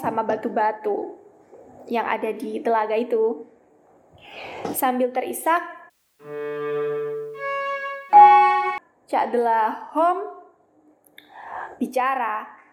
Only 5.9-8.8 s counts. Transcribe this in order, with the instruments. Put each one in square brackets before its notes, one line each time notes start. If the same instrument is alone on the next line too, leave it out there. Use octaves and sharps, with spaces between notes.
[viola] D3
C#5
[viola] F#4 C#6 [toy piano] G#5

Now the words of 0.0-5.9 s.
sama batu-batu yang ada di telaga itu. Sambil terisak,